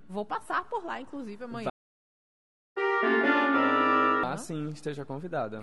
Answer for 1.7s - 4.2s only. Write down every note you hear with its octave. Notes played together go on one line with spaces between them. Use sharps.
G4 A#4
A3 A#3 C#4 F4 F#4
C#4 D4 F4
G#2 C4 E4 A#4 D5 E6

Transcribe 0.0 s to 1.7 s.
Vou passar por lá, inclusive, amanhã.